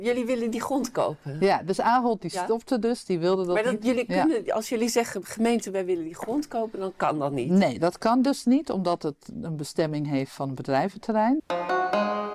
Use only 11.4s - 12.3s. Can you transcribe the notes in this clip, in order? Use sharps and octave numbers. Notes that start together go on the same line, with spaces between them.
F3
F#4
G#3